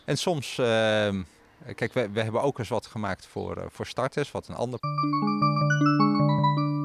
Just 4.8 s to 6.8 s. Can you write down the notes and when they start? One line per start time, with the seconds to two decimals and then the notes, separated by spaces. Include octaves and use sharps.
4.83 D3 D6
4.98 D6
5.03 D4
5.13 C#6
5.22 G#3
5.27 D6
5.41 D3 D6
5.56 D6
5.61 D3
5.70 F#6
5.81 D4 E6
5.99 G#3 C#6
6.15 C#6
6.19 D3
6.29 B5
6.38 D3
6.43 B5
6.57 D4 D6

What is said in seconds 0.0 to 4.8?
En soms, ehm, kijk, we, we, hebben ook eens wat gemaakt voor, eh, voor starters, wat een ander